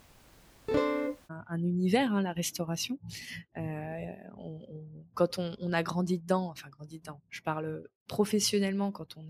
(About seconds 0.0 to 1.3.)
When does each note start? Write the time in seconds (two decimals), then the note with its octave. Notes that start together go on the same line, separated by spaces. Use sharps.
0.68 A4
0.71 C4
0.74 D4
0.77 C5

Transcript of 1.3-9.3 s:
un, univers, hein, la restauration. On, quand on, on, a grandi dedans, enfin grandi dedans, je parle professionnellement quand on